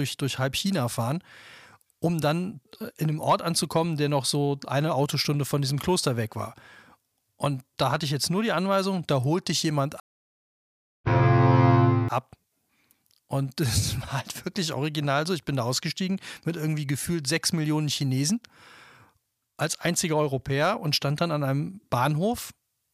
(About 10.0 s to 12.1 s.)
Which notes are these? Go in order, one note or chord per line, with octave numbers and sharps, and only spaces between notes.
F2 A2 C3